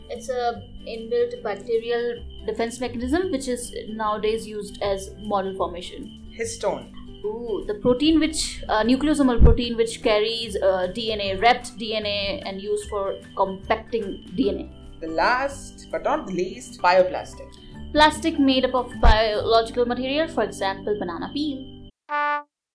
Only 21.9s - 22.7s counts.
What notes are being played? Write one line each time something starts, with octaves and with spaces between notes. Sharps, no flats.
D4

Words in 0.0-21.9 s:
It's a inbuilt bacterial defense mechanism which is nowadays used as model formation. Histone. Ooh, the protein which uh, nucleosomal protein which carries uh, DNA, wrapped DNA, and used for compacting DNA. The last but not the least, bioplastic. Plastic made up of biological material, for example, banana peel.